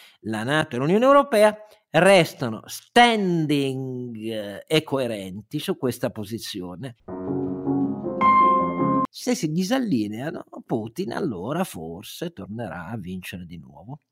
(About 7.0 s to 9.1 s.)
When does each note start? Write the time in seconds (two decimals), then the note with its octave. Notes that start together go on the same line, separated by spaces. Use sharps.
7.08 F#2
7.27 C#3 F#3 C#4 F#4
7.46 F#2
7.65 C#3 F#3 C#4 F#4
7.83 G#2
8.02 F#3 C4 F4
8.21 G#2 C6
8.40 F#3 C4 F4
8.59 F2
8.78 C#3 F3 G#3 C4